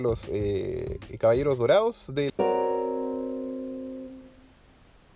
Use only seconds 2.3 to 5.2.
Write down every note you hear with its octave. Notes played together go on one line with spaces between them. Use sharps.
C4 F#4 A#4 C#5 D5